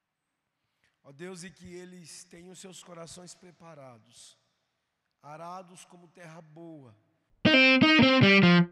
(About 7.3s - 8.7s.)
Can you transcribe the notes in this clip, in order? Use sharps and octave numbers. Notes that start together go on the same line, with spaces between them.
D#4
C4
D#4
A#3
C4
G3
F3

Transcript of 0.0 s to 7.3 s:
Ó Deus, e que eles tenham seus corações preparados, arados como terra boa,